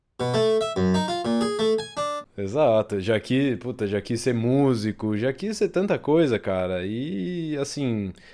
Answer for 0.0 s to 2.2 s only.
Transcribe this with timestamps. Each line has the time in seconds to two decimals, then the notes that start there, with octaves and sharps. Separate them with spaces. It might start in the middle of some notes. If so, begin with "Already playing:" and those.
0.20 B2
0.34 A3
0.61 E5
0.76 F#2
0.94 D#4
1.08 F4
1.25 A#2
1.41 G#4
1.59 A3
1.79 G#5
1.97 D4